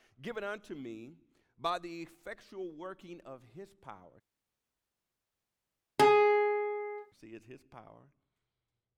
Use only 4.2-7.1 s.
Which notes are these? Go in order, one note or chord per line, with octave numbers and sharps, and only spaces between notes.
G#4